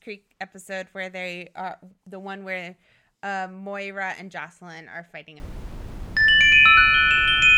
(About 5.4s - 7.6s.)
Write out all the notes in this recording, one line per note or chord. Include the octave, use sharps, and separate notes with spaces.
A6
F#7
D7
D#7
E6
F#6
G7
E7
G7
D#7